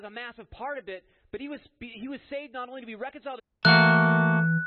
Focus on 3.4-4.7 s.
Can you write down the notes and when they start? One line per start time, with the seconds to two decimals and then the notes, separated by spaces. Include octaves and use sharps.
3.65 E3 A3 A#3 F#4 F#6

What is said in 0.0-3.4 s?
a massive part of it, but he was, he was saved not only to be reconciled